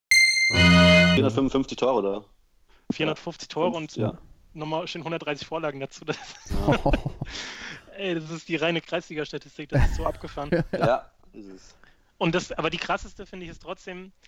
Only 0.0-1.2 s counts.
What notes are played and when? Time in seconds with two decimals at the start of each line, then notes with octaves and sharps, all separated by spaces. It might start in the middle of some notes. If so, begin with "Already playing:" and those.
0.11 C7
0.53 F2 D#5 F#6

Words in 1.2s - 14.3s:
oder so. 455 Tore, oder? 450 Tore und Ja. nochmal stehen 130 Vorlagen dazu. Das, Oh. Ey, das ist die reine Kreisliga-Statistik, das ist so abgefahren. Ja, ist es. Und das, aber die krasseste finde ich ist trotzdem,